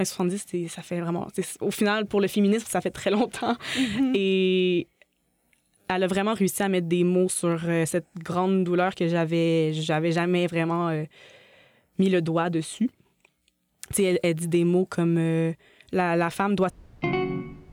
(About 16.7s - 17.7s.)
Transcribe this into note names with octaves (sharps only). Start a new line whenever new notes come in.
D#2 C#3 F#3 F4
F#4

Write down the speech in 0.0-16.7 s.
70, c'est- ça fait vraiment. Au final, pour le féminisme, ça fait très longtemps. Et elle a vraiment réussi à mettre des mots sur euh, cette grande douleur que j'avais j'avais jamais vraiment euh, mis le doigt dessus. Tu sais, elle, elle dit des mots comme euh, la, la femme doit